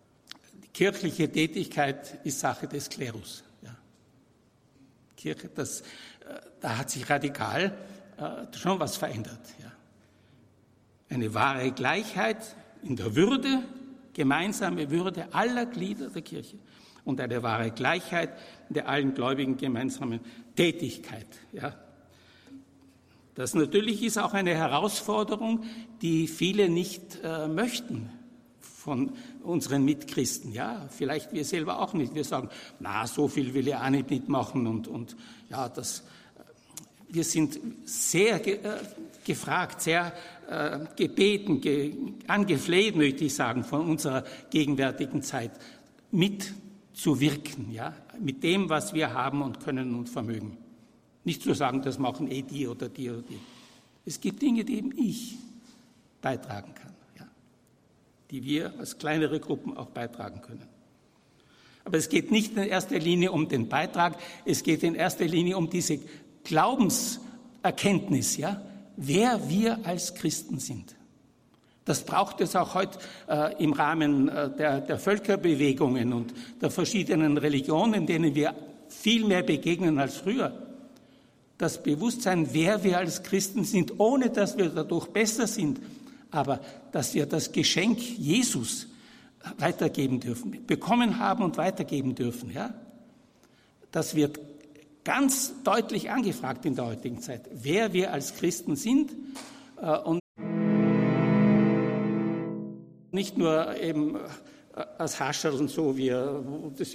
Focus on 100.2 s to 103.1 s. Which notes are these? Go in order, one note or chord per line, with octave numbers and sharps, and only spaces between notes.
C3 D#3 E3 G#3 E4 A4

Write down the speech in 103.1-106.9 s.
nicht nur eben äh, als Hascherl und so, wir, das